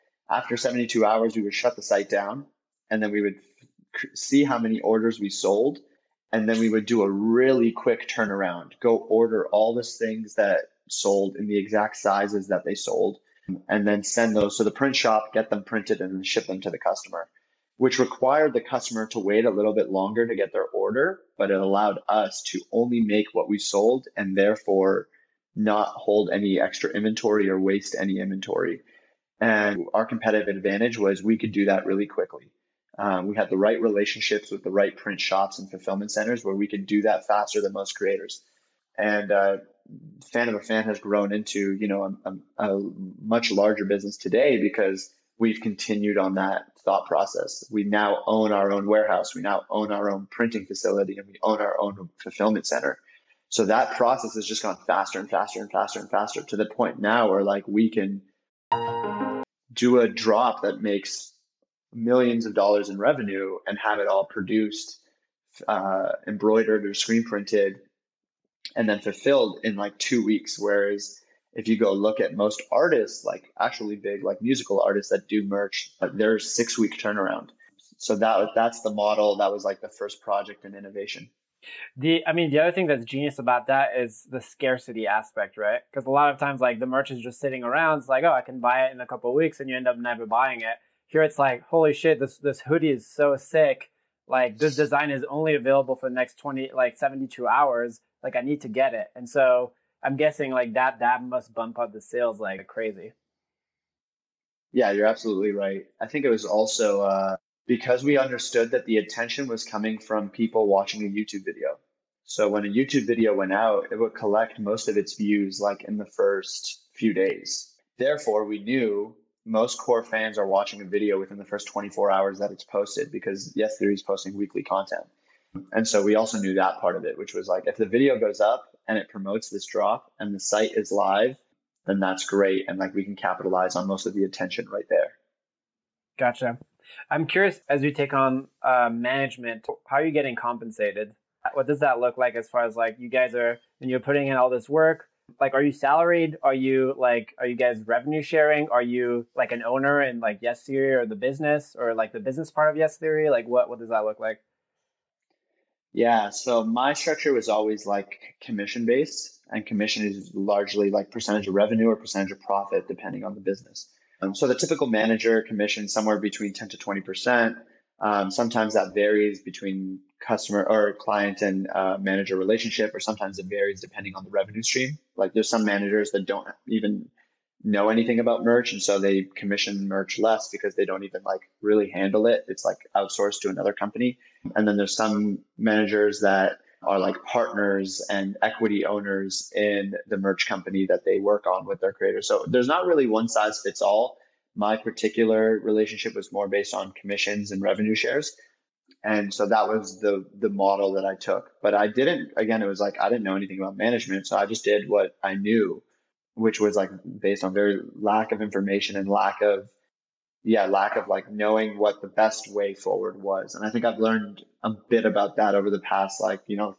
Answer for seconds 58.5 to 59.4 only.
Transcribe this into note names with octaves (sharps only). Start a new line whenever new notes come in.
A#2 A#5
A#2
G#3
C4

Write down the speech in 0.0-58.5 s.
After 72 hours, we would shut the site down and then we would see how many orders we sold and then we would do a really quick turnaround go order all the things that sold in the exact sizes that they sold and then send those to the print shop get them printed and then ship them to the customer which required the customer to wait a little bit longer to get their order but it allowed us to only make what we sold and therefore not hold any extra inventory or waste any inventory and our competitive advantage was we could do that really quickly um, we had the right relationships with the right print shops and fulfillment centers where we could do that faster than most creators. And uh, Fan of a Fan has grown into you know a, a, much larger business today because we've continued on that thought process. We now own our own warehouse. We now own our own printing facility and we own our own fulfillment center. So that process has just gone faster and faster and faster and faster to the point now where like we can